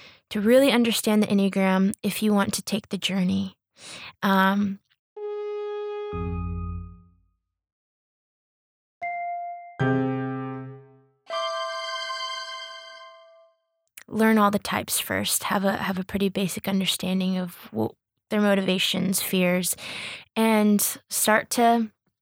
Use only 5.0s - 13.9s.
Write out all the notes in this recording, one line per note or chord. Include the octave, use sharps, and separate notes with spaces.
G#4
G#1 F2 D#6
F5 C7
C3 G#4 G5 G6
E5 C6 D6 G6